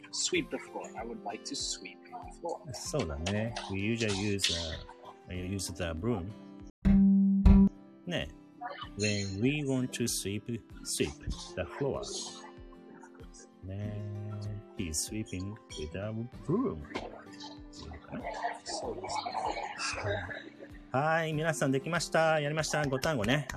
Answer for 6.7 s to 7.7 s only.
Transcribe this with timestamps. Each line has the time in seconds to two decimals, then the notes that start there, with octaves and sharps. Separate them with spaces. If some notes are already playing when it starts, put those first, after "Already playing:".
6.85 G3
7.45 G3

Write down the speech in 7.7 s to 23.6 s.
ね。When we want to sweep, sweep the floor. ね。He's sweeping with a broom. そうですね。はい、皆さんできました。やりました。5単語ね。